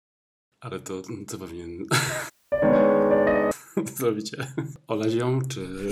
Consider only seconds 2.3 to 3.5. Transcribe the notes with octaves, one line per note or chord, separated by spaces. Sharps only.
D5
D#3 G#3 B3 D4 C#5
D5
D#5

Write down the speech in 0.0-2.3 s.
Ale to co powinien